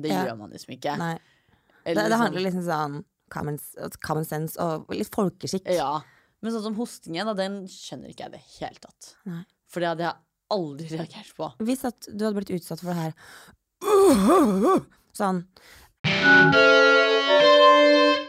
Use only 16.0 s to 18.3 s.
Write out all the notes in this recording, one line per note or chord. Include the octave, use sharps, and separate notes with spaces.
E3 G3
C#4 F#4 F#6
C#4 A4 C5 E5 F6
F#4 D5 E5 A#5
D4 B4 C5 C6